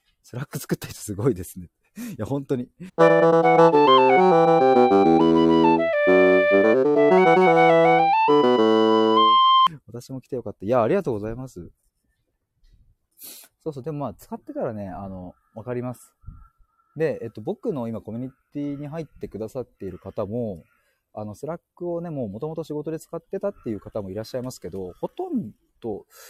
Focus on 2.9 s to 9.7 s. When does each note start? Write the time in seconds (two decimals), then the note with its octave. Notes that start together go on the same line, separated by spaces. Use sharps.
2.99 E3 D5
3.10 E3
3.21 E3
3.32 E3
3.42 E3 F#5
3.57 E3 A5
3.72 D3 A5
3.87 C3 C6
3.97 A5
4.09 F#5
4.17 F#3 G5
4.32 E3
4.46 E3
4.60 C3
4.75 B2
4.90 G2
5.05 E2
5.19 E2 B5
5.34 B5
5.48 B5
5.64 A5
5.77 E5
5.93 D5
6.07 F#2
6.52 G2
6.63 A2
6.74 C3
6.84 D3
6.95 D3 E5
7.11 F#3
7.17 F#5
7.25 E3
7.36 F#3 F#5
7.47 E3
7.55 F#5
7.69 E5
7.84 F#5
7.98 G5
8.13 A5
8.28 D3 B5
8.43 B2
8.58 A2
9.16 C6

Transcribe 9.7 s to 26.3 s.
私も来てよかった。いや、ありがとうございます。そうそう、でもまあ、使ってたらね、あの、わかります。で、えっと、僕の今コミュニティに入ってくださっている方も、あの、スラックをね、もう元々仕事で使ってたっていう方もいらっしゃいますけど、ほとんど